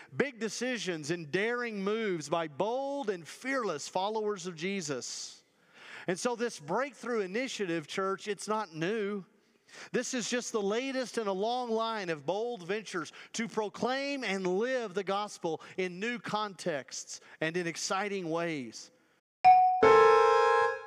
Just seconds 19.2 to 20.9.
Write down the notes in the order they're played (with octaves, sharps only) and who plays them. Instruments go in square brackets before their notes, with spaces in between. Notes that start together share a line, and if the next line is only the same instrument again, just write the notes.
[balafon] F#5
[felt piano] A4 [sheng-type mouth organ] A#4 C5 G#5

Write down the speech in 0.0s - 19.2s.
big decisions and daring moves by bold and fearless followers of Jesus. And so, this breakthrough initiative, church, it's not new. This is just the latest in a long line of bold ventures to proclaim and live the gospel in new contexts and in exciting ways.